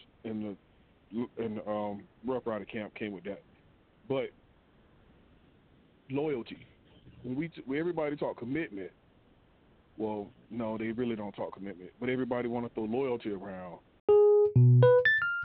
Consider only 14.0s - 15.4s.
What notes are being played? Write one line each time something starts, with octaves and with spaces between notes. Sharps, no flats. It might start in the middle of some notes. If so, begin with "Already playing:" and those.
G#4
B2
B4
A6
F6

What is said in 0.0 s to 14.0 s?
and the and um, Ruff Ryder camp came with that. But loyalty, when we when everybody talk commitment, well, no, they really don't talk commitment. But everybody want to throw loyalty around,